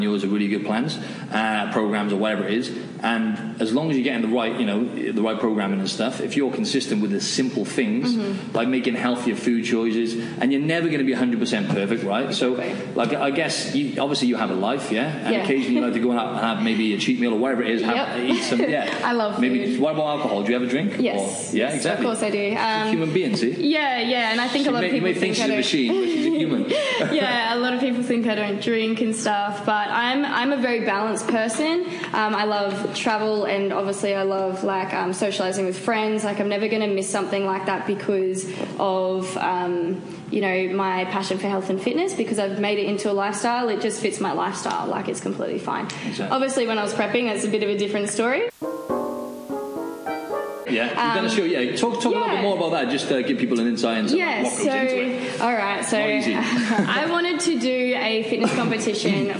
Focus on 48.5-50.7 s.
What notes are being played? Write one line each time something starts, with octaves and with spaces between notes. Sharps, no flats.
D#4 E4 A#4 C5
B3 D4 F#4 G#4 C5 C#5
C#4 G#4
E4 A#4
D#4 A#4 E5 G5
G#4 A#4 C#5 D5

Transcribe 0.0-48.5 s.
yours are really good plans, uh, programs or whatever it is. And as long as you're getting the right, you know, the right programming and stuff, if you're consistent with the simple things, Mm-hmm. like making healthier food choices, and you're never going to be 100% perfect, right? So, like, I guess you, obviously you have a life, yeah, and Yeah. occasionally you like to go out and have maybe a cheat meal or whatever it is, have, Yep. eat some, yeah. I love maybe. food. What about alcohol? Do you have a drink? Yes, Or- yeah, yes, exactly. Of course I do. Um, Human being, see. yeah, yeah, and I think She a lot may, of people think, I she's a don't- machine, but she's a human. yeah, a lot of people think I don't drink and stuff, but I'm I'm a very balanced person. Um, I love travel, and obviously I love like um, socializing with friends. Like I'm never going to miss something like that because of. Um, you know my passion for health and fitness because I've made it into a lifestyle. It just fits my lifestyle. Like it's completely fine. Exactly. Obviously, when I was prepping, it's a bit of a different story.